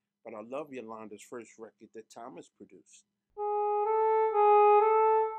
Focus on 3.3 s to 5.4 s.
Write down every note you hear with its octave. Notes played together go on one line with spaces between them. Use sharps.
G#4
A4
G#4
A4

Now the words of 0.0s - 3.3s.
But I love Yolanda's first record that Thomas produced.